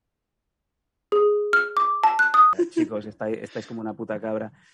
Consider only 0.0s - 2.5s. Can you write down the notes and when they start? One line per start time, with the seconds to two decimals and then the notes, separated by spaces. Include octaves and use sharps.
1.12 G#4
1.53 F6
1.77 D6
2.04 A5
2.19 F#6
2.34 D#6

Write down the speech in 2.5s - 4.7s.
Chicos, estáis, estáis como una puta cabra.